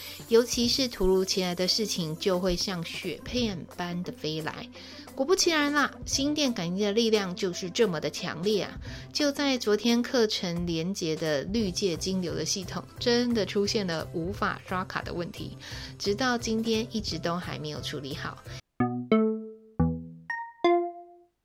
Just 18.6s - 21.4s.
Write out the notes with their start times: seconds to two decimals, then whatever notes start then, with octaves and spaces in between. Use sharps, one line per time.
18.80 B2
19.12 A3
19.80 E2
20.30 A#5
20.64 F4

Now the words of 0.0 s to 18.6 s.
尤其是突如其来的事情，就会像雪片般的飞来。果不其然啦，心电感应的力量就是这么的强烈啊！就在昨天课程连接的绿界金流的系统，真的出现了无法刷卡的问题，直到今天一直都还没有处理好。